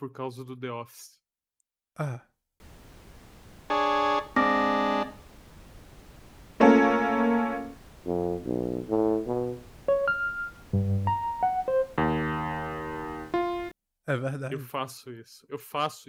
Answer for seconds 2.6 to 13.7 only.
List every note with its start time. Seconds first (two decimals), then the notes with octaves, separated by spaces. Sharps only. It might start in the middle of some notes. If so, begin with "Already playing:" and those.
3.70 D4 G#4 C#5
4.36 G#3 C4 D4 D6 A#6
6.60 A3 A#3 C#4 F4 A4 A#4
8.06 F2
8.45 B1
8.89 A2
9.27 B2
9.88 C#5
10.08 F6
10.73 G2
11.07 A#5
11.43 F#5
11.68 C5
11.98 D#2
13.34 F4